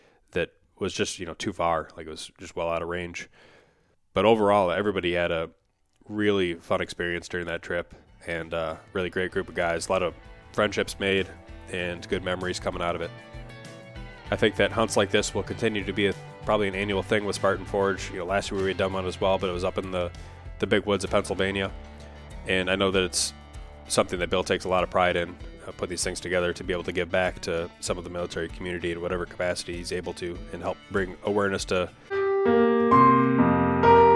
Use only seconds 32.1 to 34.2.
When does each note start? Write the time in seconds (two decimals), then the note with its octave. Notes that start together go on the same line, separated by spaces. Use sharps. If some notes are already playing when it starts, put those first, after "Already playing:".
Already playing: G4
32.45 A#3
32.91 C3 C6
33.38 F2
33.83 G4 A#4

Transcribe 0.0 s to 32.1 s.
that was just, you know, too far. Like it was just well out of range. But overall, everybody had a really fun experience during that trip and uh, really great group of guys. A lot of friendships made, and good memories coming out of it. I think that hunts like this will continue to be a, probably an annual thing with Spartan Forge. You know, last year we had done one as well, but it was up in the the big woods of Pennsylvania, and I know that it's something that Bill takes a lot of pride in. Uh, put these things together to be able to give back to some of the military community in whatever capacity he's able to, and help bring awareness to